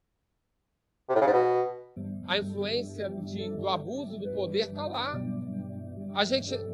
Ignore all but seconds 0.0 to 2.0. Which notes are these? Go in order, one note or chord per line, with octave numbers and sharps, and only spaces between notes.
C3
A2
C#3
G#2
B2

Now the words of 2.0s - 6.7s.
A influência de, do abuso do poder está lá. A gente,